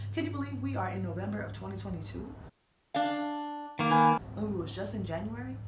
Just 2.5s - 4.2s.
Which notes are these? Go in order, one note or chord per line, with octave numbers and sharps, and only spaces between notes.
D4 F5
D#3 A#3
B4 G#5